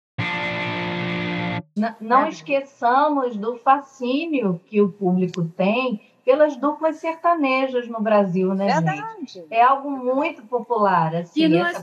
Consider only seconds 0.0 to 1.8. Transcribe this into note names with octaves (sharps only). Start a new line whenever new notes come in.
F3 D4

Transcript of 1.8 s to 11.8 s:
Não, não é. esqueçamos do fascínio que o público tem pelas duplas sertanejas no Brasil, né, Verdade. gente? É algo muito popular, assim, essa é...